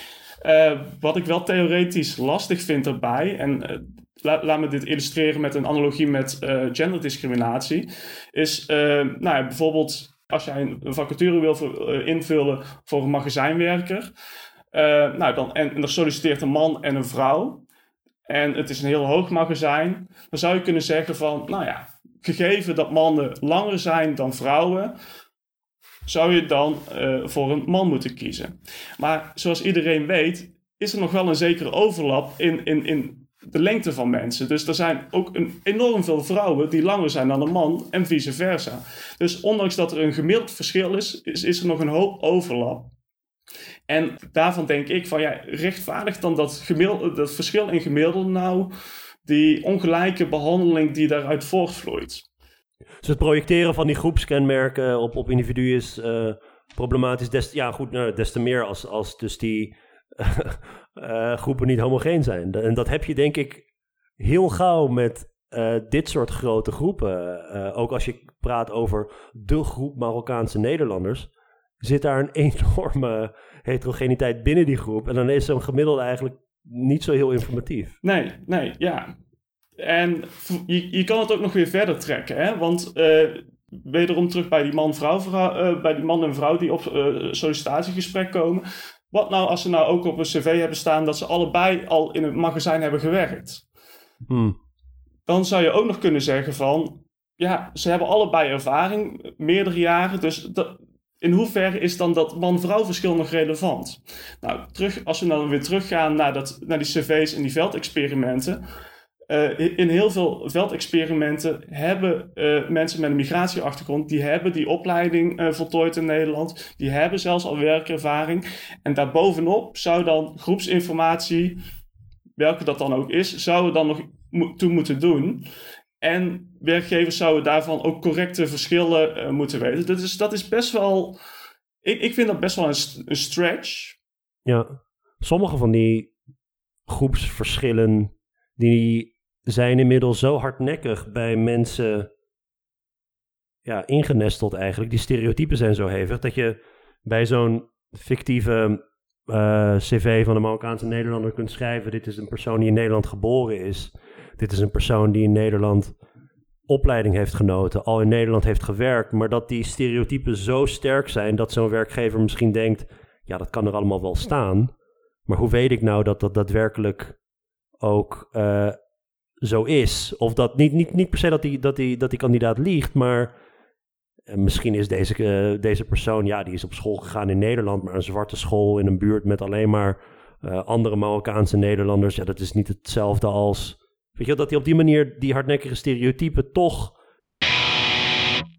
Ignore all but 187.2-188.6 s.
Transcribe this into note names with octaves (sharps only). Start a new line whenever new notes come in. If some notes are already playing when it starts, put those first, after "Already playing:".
D#2 B2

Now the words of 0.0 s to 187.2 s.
Uh, wat ik wel theoretisch lastig vind erbij, en uh, laat me dit illustreren met een analogie met uh, genderdiscriminatie, is nou ja, bijvoorbeeld als jij een vacature wil invullen voor een magazijnwerker, nou dan, en, en er solliciteert een man en een vrouw, en het is een heel hoog magazijn, dan zou je kunnen zeggen van, nou ja, gegeven dat mannen langer zijn dan vrouwen, zou je dan uh, voor een man moeten kiezen. Maar zoals iedereen weet, is er nog wel een zekere overlap in, in, in de lengte van mensen. Dus er zijn ook een, enorm veel vrouwen die langer zijn dan een man en vice versa. Dus ondanks dat er een gemiddeld verschil is, is, is er nog een hoop overlap. En daarvan denk ik van ja, rechtvaardigt dan dat, dat verschil in gemiddelde nou die ongelijke behandeling die daaruit voortvloeit. Dus het projecteren van die groepskenmerken op, op individuen is uh, problematisch. Des, ja, goed, nou, des te meer als, als dus die uh, groepen niet homogeen zijn. En dat heb je denk ik heel gauw met uh, dit soort grote groepen. ook als je praat over de groep Marokkaanse Nederlanders, zit daar een enorme heterogeniteit binnen die groep. En dan is zo'n gemiddelde eigenlijk niet zo heel informatief. Nee, nee, ja. En je, je kan het ook nog weer verder trekken, hè? want uh, wederom terug bij die man-vrouw, uh, bij die man en vrouw die op uh, sollicitatiegesprek komen. Wat nou als ze nou ook op een cv hebben staan dat ze allebei al in het magazijn hebben gewerkt? Hmm. Dan zou je ook nog kunnen zeggen van, ja, ze hebben allebei ervaring, meerdere jaren, dus dat, in hoeverre is dan dat man-vrouw verschil nog relevant? Nou, terug, als we dan weer teruggaan naar, dat, naar die cv's en die veldexperimenten. Uh, in heel veel veldexperimenten hebben uh, mensen met een migratieachtergrond, die hebben die opleiding uh, voltooid in Nederland, die hebben zelfs al werkervaring. En daarbovenop zou dan groepsinformatie, welke dat dan ook is, zouden dan nog toe moeten doen. En werkgevers zouden daarvan ook correcte verschillen moeten weten. Dus dat is best wel. Ik, ik vind dat best wel een, een stretch. Ja, sommige van die groepsverschillen. die zijn inmiddels zo hardnekkig bij mensen. ja, ingenesteld eigenlijk. Die stereotypen zijn zo hevig. dat je bij zo'n fictieve. Uh, cv van een Marokkaanse Nederlander kunt schrijven: Dit is een persoon die in Nederland geboren is dit is een persoon die in Nederland opleiding heeft genoten, al in Nederland heeft gewerkt, maar dat die stereotypen zo sterk zijn dat zo'n werkgever misschien denkt, ja, dat kan er allemaal wel staan, maar hoe weet ik nou dat dat daadwerkelijk ook uh, zo is? Of dat niet, niet, niet per se dat die, dat, die, dat die kandidaat liegt, maar uh, misschien is deze, uh, deze persoon, ja, die is op school gegaan in Nederland, maar een zwarte school in een buurt met alleen maar andere Marokkaanse Nederlanders, ja, dat is niet hetzelfde als Weet je, dat die op die manier die hardnekkige stereotypen toch